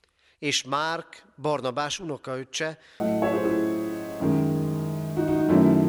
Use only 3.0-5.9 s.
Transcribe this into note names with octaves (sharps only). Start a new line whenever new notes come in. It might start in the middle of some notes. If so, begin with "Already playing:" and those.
Already playing: A2 F#3 A3 D#5 F#5
C#5 E5
G#4 C5
E4 G#4
F#2 D#3 G#3
D#4 F#4
D#4 F#4
D#4
F#2 D#3 F#3 A3 E4